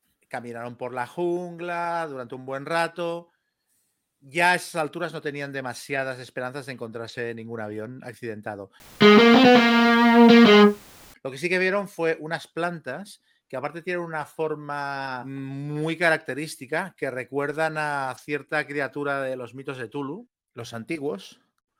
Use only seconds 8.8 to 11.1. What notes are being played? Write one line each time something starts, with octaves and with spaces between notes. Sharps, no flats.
G#3
A#3
C4
B3
A#3
A#3
G#3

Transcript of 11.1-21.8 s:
Lo que sí que vieron fue unas plantas que aparte tienen una forma muy característica que recuerdan a cierta criatura de los mitos de Tulu, los antiguos.